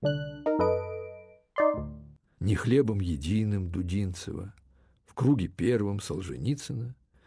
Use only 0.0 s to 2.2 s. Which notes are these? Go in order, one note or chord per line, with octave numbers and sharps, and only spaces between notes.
C2 D3 D4 F#6
D#4 A#4
F#2 A4 B4 D#5 D7
D#4 D5 C6
D2 A2